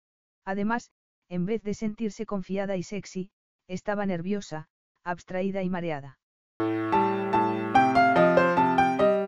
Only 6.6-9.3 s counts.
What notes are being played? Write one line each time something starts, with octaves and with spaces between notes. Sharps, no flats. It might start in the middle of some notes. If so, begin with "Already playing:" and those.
Already playing: A2 A3
G3 A5
A2 A5
C3 G5
F5
F3 D#5
C5
C3 A5
G5
G3 D#5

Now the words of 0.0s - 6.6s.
Además, en vez de sentirse confiada y sexy, estaba nerviosa, abstraída y mareada.